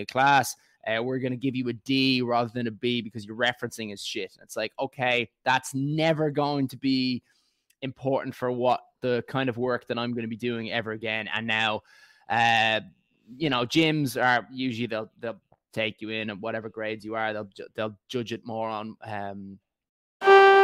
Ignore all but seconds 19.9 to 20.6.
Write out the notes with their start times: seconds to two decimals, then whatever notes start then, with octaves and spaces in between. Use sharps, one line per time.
20.24 G4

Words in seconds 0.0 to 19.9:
a class, uh, we're going to give you a D rather than a B because your referencing is shit. And It's like, okay, that's never going to be important for what the kind of work that I'm going to be doing ever again. And now, uh, you know, gyms are usually they'll they'll take you in at whatever grades you are. They'll they'll judge it more on um,